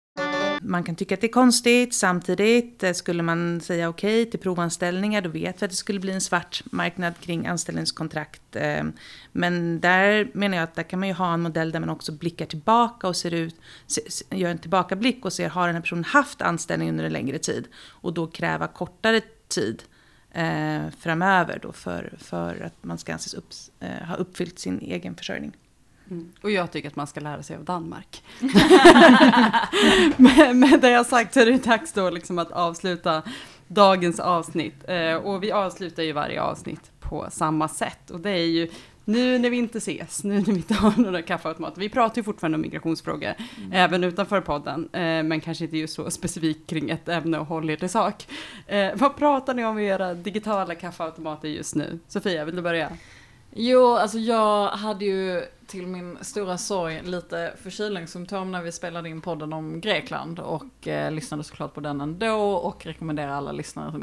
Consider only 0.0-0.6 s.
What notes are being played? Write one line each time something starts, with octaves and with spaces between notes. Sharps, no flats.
F#3 D4
F#3
G3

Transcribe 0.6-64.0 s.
man kan tycka att det är konstigt. Samtidigt eh, skulle man säga okej okay till provanställningar, då vet vi att det skulle bli en svart marknad kring anställningskontrakt. Ehm, men där menar jag att där kan man ju ha en modell där man också blickar tillbaka och ser ut, gör en tillbakablick och ser har den här personen haft anställning under en längre tid och då kräva kortare tid eh, framöver då för, för att man ska anses upp, eh, ha uppfyllt sin egen försörjning. Mm. Och jag tycker att man ska lära sig av Danmark. men med det jag sagt så är det dags då liksom att avsluta dagens avsnitt. Eh, och vi avslutar ju varje avsnitt på samma sätt. Och det är ju nu när vi inte ses, nu när vi inte har några kaffeautomater. Vi pratar ju fortfarande om migrationsfrågor, mm. även utanför podden. Eh, men kanske inte just så specifikt kring ett ämne och håll er till sak. Eh, vad pratar ni om i era digitala kaffeautomater just nu? Sofia, vill du börja? Jo, alltså jag hade ju till min stora sorg lite förkylningssymptom när vi spelade in podden om Grekland och eh, lyssnade såklart på den ändå och rekommenderar alla lyssnare som